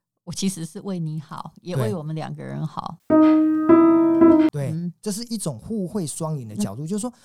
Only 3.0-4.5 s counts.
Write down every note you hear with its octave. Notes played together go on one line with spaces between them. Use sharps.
D#4
E4
E4
D#4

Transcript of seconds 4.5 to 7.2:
对，嗯、这是一种互惠双赢的角度，嗯、就是说